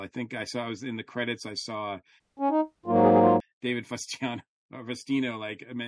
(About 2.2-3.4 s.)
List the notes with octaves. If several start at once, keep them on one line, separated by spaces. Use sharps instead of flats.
C#4
D#4
G#2 F#3 A#3 F4
F#4
G#4
G#4
F4